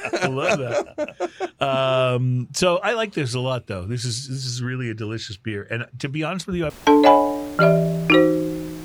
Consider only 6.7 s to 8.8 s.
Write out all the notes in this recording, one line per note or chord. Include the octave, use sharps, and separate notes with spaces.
D4 A4 A5
C#5 D#5 F#5 G#5 B5
E3 G4 D5 E5
D#4 F#4 C5